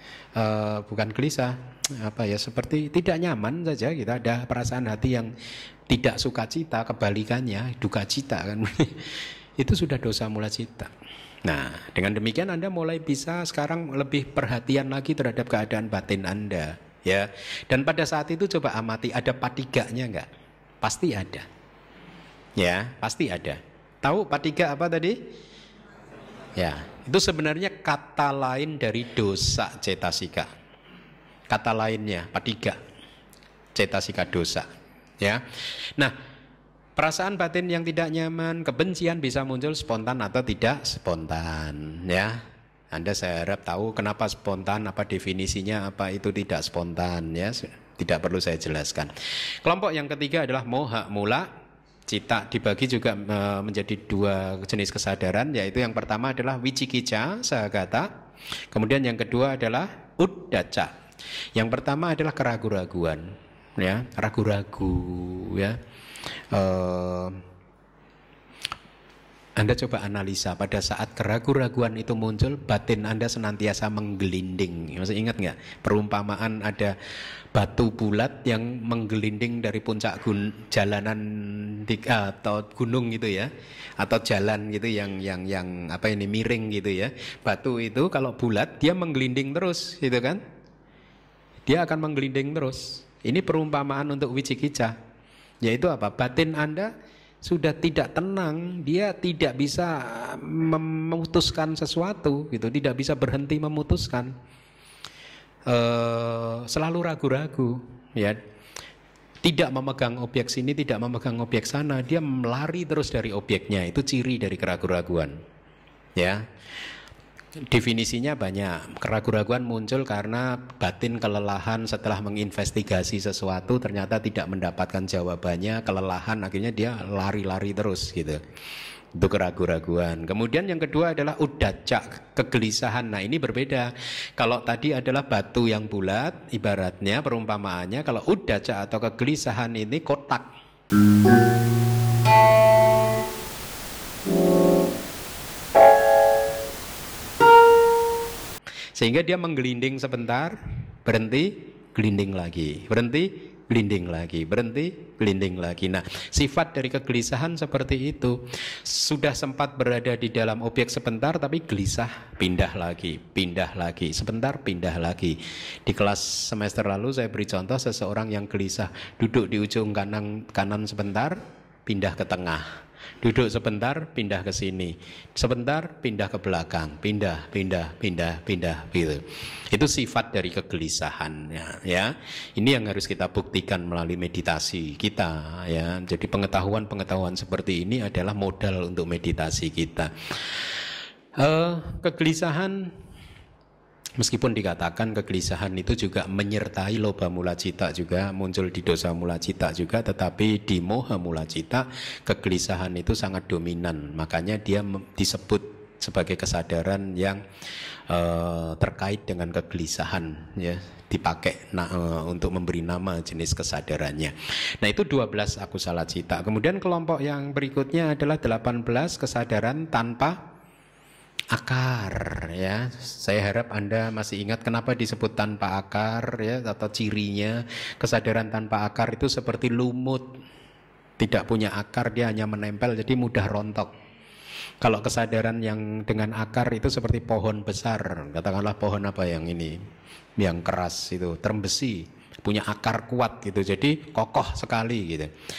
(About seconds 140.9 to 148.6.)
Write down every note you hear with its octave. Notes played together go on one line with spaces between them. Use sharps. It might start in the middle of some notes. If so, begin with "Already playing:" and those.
G#2
A#2 F#4
A3
F3 G3 A3 B3 C#4 D4
A4 C#5 E5 F5 G5 G#5
A#4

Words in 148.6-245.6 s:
Sehingga dia menggelinding sebentar, berhenti, gelinding lagi. Berhenti, gelinding lagi, berhenti, gelinding lagi. Nah, sifat dari kegelisahan seperti itu sudah sempat berada di dalam objek sebentar tapi gelisah, pindah lagi, pindah lagi, sebentar pindah lagi. Di kelas semester lalu saya beri contoh seseorang yang gelisah duduk di ujung kanan kanan sebentar, pindah ke tengah Duduk sebentar, pindah ke sini. Sebentar, pindah ke belakang. Pindah, pindah, pindah, pindah, gitu. Itu sifat dari kegelisahan, ya. Ini yang harus kita buktikan melalui meditasi kita, ya. Jadi pengetahuan-pengetahuan seperti ini adalah modal untuk meditasi kita. Uh, kegelisahan Meskipun dikatakan kegelisahan itu juga menyertai loba mula cita juga muncul di dosa mula cita juga tetapi di moha mula cita kegelisahan itu sangat dominan makanya dia disebut sebagai kesadaran yang uh, terkait dengan kegelisahan ya dipakai nah, uh, untuk memberi nama jenis kesadarannya. Nah, itu 12 aku salah cita. Kemudian kelompok yang berikutnya adalah 18 kesadaran tanpa akar ya. Saya harap Anda masih ingat kenapa disebut tanpa akar ya atau cirinya kesadaran tanpa akar itu seperti lumut. Tidak punya akar dia hanya menempel jadi mudah rontok. Kalau kesadaran yang dengan akar itu seperti pohon besar, katakanlah pohon apa yang ini, yang keras itu, terembesi, punya akar kuat gitu, jadi kokoh sekali gitu.